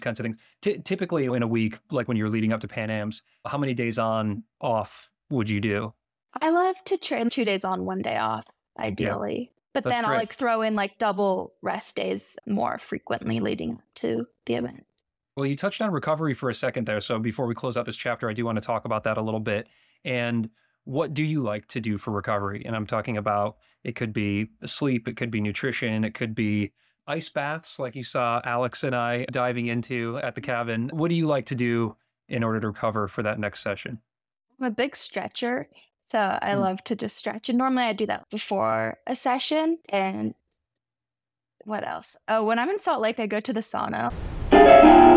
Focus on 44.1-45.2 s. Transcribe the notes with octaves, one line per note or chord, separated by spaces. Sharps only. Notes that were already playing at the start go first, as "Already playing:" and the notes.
G3 D4 G#4 F5
C#5 D5 E5 F5
B3 D#4 F4 G5 G#5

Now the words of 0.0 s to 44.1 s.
kinds of things. T- typically in a week, like when you're leading up to Pan Am's, how many days on off would you do? I love to train two days on, one day off, ideally. But That's then I'll like throw in like double rest days more frequently leading up to the event. Well, you touched on recovery for a second there. So before we close out this chapter, I do want to talk about that a little bit. And what do you like to do for recovery? And I'm talking about it could be sleep, it could be nutrition, it could be ice baths, like you saw Alex and I diving into at the cabin. What do you like to do in order to recover for that next session? I'm a big stretcher. So I Mm. love to just stretch. And normally I do that before a session. And what else? Oh, when I'm in Salt Lake, I go to the sauna